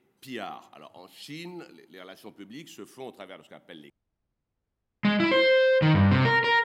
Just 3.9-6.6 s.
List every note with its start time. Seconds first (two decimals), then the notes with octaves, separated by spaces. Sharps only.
5.05 G#3
5.20 E4
5.32 C5
5.82 D#3
5.94 G2
6.11 C3
6.25 A#4
6.44 A#4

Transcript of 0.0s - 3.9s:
PR. Alors en Chine, les relations publiques se font au travers de ce qu'on appelle les